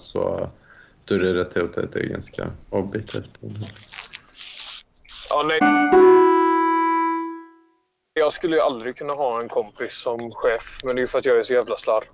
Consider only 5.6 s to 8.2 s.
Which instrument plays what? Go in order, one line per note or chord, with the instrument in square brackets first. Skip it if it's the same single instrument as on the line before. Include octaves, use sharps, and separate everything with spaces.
[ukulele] D4 [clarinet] F#5
[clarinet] E4 [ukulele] F#4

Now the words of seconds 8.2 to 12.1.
jag skulle ju aldrig kunna ha en kompis som chef. Men det är ju för att jag är så jävla slarvig.